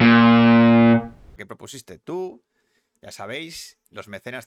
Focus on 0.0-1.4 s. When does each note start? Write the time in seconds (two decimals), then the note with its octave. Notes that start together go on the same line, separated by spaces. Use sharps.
0.01 A#2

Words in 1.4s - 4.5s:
que propusiste tú. Ya sabéis, los mecenas